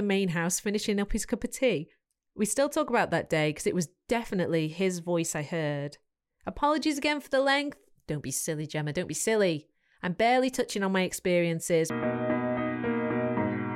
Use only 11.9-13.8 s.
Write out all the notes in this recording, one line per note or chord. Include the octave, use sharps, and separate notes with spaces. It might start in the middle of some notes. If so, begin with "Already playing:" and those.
Already playing: B2 A#3 D#4
B2
B2
D#4
A#3
B2
G#2